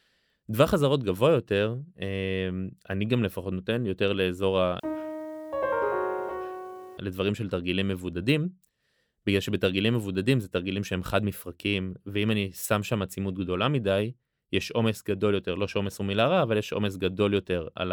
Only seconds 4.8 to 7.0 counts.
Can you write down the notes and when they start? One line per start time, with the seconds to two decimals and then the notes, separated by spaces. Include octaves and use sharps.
4.83 D#4
5.53 C#5
5.63 C5
5.72 A#4
5.82 G#4
5.92 F#4
6.29 F#4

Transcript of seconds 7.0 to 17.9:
לדברים של תרגילים מבודדים. בגלל שבתרגילים מבודדים זה תרגילים שהם חד מפרקים ואם אני שם שם עצימות גדולה מדי יש עומס גדול יותר לא שעומס הוא מילה רע אבל יש עומס גדול יותר על